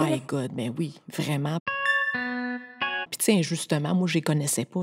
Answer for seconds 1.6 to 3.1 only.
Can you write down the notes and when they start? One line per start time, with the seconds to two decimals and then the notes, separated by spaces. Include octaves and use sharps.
1.68 C#5
1.86 A6
2.14 B3
2.82 F#4 C#5 G#5